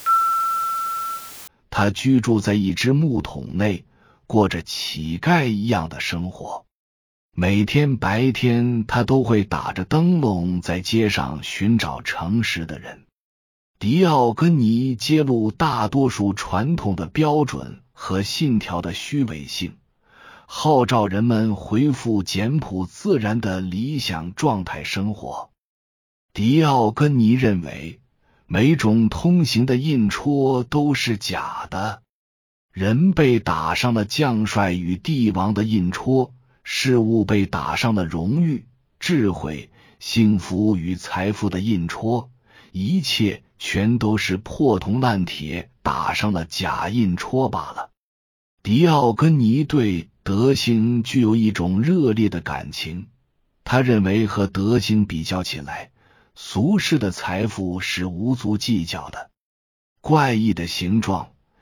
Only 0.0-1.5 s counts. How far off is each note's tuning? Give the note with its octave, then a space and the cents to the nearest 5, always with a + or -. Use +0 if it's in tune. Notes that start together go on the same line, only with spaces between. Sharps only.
E6 +30